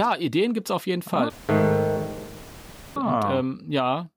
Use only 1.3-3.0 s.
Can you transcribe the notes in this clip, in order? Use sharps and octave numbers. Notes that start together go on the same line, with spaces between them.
G#2 D#3 A3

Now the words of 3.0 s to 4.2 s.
Ah, Und, ähm, ja.